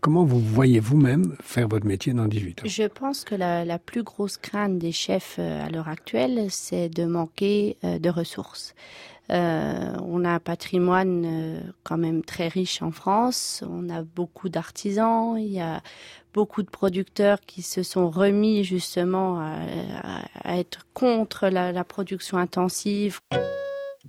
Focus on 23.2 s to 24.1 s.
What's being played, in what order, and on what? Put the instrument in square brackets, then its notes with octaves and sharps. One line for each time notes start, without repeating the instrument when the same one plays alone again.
[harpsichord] F#2 F#4 B4 [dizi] C#5